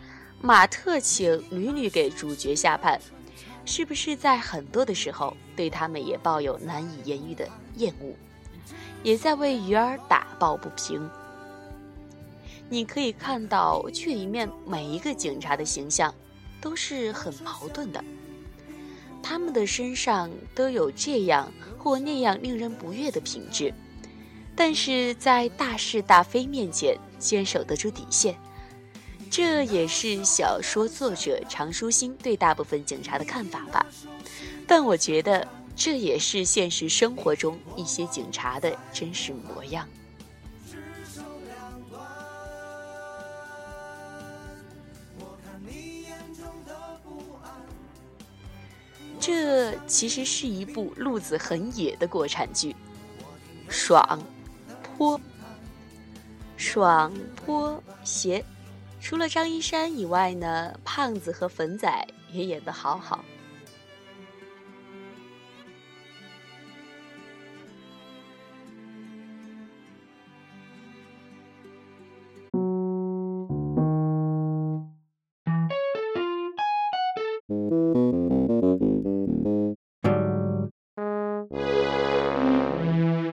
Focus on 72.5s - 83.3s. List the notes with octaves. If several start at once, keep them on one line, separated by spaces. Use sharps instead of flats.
F#3
D2
D#3
E3
C#5
A4
F4
G#5
F#5
A4
G#2
E3
B2
F2
C2
A#2
F#2
G#1
G2
D#1
G#2
G#2 D3 F#3 G3
G#3
C#2 G#4 B4
C4
E3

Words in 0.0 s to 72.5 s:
马特请屡屡给主角下判，是不是在很多的时候对他们也抱有难以言喻的厌恶，也在为鱼儿打抱不平？你可以看到剧里面每一个警察的形象都是很矛盾的，他们的身上都有这样或那样令人不悦的品质，但是在大是大非面前坚守得住底线，这也是小说作者常书欣对大部分警察的看法吧。但我觉得这也是现实生活中一些警察的真实模样。这其实是一部路子很野的国产剧，爽，泼，爽泼邪。除了张一山以外呢，胖子和粉仔也演得好好。